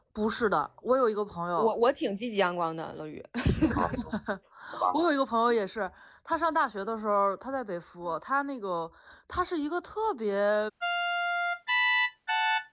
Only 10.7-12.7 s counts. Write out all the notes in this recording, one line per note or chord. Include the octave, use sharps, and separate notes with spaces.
F5
A5 B5
F#5 A5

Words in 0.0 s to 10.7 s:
不是的，我有一个朋友，我我挺积极阳光的，乐宇。我有一个朋友也是，他上大学的时候，他在北服，他那个他是一个特别